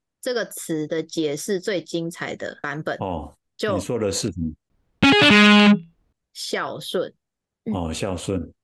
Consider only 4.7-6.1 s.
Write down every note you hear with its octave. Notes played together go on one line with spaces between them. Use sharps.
C#4
G#4
D4
G#3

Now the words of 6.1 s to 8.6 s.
孝顺哦，孝顺。